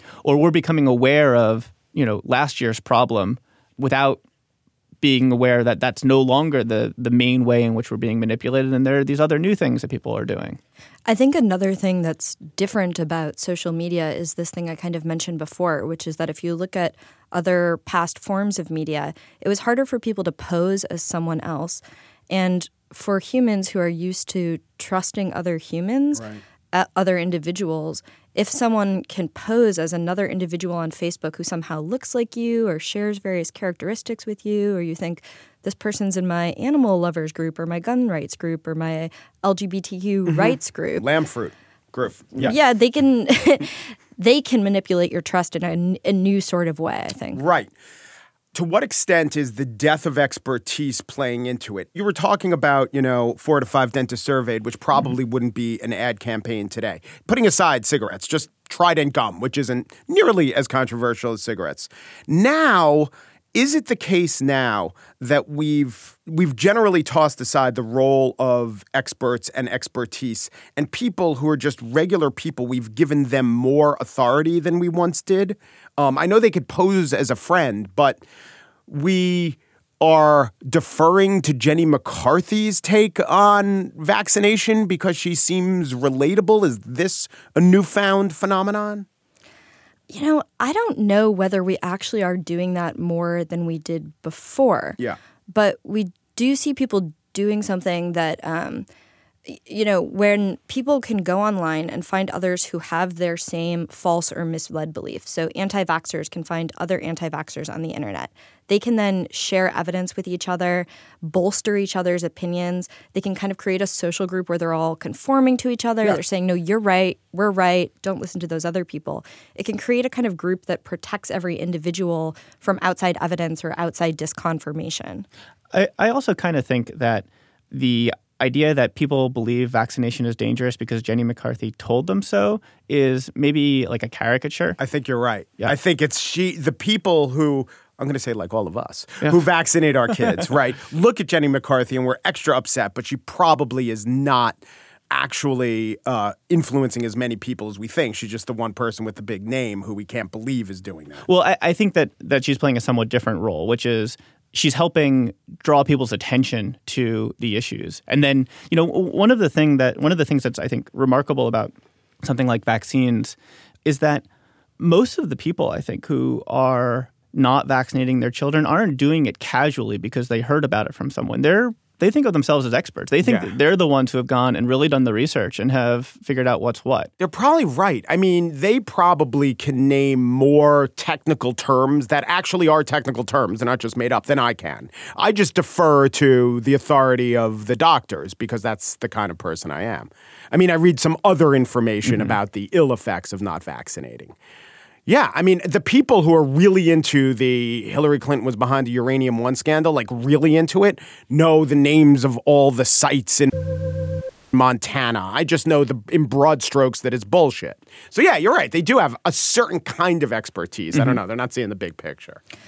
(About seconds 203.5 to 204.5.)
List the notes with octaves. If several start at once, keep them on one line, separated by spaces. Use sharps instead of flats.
F#2 D#3 C5